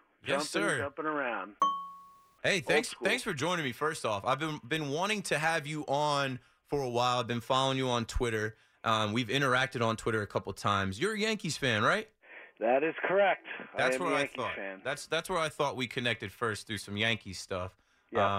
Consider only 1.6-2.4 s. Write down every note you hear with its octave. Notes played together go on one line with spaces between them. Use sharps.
C#6